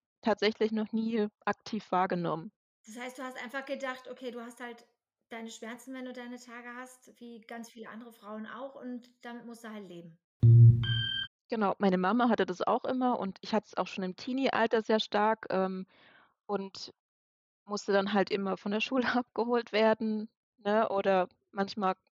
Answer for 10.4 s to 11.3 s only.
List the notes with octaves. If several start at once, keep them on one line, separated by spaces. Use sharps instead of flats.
A#2
G6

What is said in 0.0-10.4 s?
tatsächlich noch nie aktiv wahrgenommen. Das heißt, du hast einfach gedacht: „Okay, du hast halt deine Schmerzen, wenn du deine Tage hast, wie ganz viele andere Frauen auch und damit musst du halt leben.“